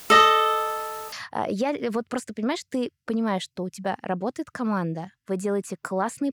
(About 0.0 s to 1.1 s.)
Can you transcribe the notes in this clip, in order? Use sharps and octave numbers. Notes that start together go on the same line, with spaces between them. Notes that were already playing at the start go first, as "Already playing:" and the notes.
A4 D#5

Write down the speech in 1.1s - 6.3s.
А, Я вот просто, понимаешь, ты понимаешь, что у тебя работает команда, вы делаете классные